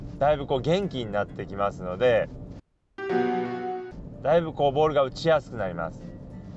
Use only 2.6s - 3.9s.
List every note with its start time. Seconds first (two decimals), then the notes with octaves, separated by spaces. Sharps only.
2.98 G4
3.09 B2 F#3 F#4
3.45 F#4